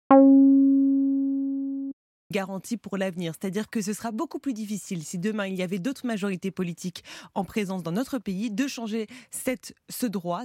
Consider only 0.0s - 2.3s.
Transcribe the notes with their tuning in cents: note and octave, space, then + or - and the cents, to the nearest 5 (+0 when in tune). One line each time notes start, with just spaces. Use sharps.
C#4 -25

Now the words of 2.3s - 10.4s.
garantie pour l'avenir. C'est-à-dire que ce sera beaucoup plus difficile si demain il y avait d'autres majorités politiques en présence dans notre pays de changer cette, ce droit,